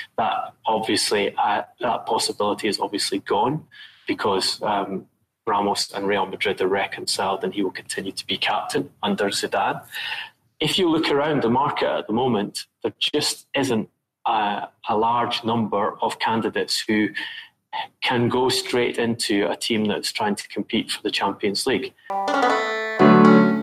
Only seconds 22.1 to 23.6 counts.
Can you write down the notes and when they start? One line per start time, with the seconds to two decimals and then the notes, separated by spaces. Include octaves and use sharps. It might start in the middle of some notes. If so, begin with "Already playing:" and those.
Already playing: G3
22.28 D4
22.34 C#4
22.42 B3
22.50 A3
22.99 D3 F#3 A3 B3
23.25 C#4